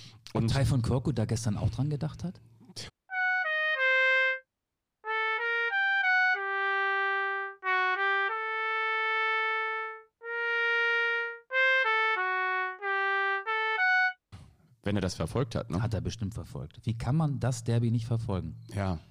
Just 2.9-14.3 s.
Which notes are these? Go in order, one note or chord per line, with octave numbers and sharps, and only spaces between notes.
F#5
D#5
C5
A4
A#4
G5
F#5
G4
F#4
G4
A4
A#4
C5
A4
F#4
G4
A4
F#5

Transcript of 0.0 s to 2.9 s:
Und, und Teil von Korku da gestern auch dran gedacht hat?